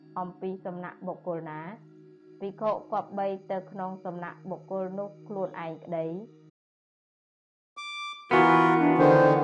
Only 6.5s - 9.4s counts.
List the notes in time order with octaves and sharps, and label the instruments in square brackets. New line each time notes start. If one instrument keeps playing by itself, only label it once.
[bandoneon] D6
[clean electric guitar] E3 B3 [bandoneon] F4 A#4 [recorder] F#4
[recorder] D4
[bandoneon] D3 D#3 [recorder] C5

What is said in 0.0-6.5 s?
អំពីសំណាក់បុគ្គលណាភិក្ខុគប្បីទៅក្នុងសំណាក់បុគ្គលនោះខ្លួនឯងក្តី